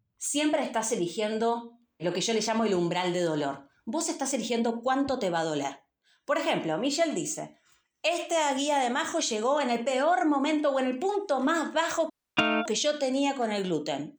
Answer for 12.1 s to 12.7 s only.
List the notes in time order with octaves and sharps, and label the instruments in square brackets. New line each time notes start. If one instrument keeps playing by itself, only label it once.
[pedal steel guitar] A3 D#4 F5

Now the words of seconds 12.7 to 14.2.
que yo tenía con el gluten.